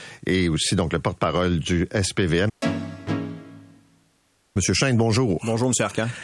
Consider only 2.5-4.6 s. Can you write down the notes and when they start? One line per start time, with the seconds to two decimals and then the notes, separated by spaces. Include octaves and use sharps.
2.62 G2 E3 A#3 C#4 C#5 E5
3.07 G#2 E3 A#3 C#4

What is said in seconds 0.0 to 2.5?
et aussi donc le porte-parole du SPVM.